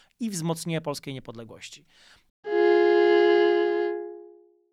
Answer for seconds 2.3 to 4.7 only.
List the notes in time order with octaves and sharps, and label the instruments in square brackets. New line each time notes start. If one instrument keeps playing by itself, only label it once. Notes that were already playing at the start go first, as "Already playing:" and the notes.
[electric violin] F4 G#4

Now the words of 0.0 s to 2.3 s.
i wzmocnienia polskiej niepodległości.